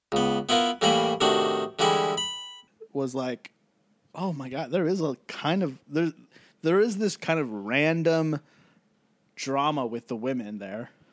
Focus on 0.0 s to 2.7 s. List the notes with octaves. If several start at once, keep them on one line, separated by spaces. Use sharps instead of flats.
C#2 B3
B3 E4 F4 A#4 B4
A2 E3 G3 A#3 A#4 B5
A2 C3 D#3 D4 F#4
D3 E3 G3 G#3 E4 G4
B5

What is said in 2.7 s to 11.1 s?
was like, oh my god, there is a kind of there there is this kind of random drama with the women there